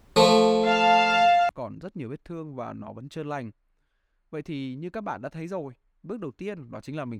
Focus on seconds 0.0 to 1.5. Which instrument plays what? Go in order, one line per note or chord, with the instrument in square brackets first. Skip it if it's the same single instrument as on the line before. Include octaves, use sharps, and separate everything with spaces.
[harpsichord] F3 A3
[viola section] F5 A5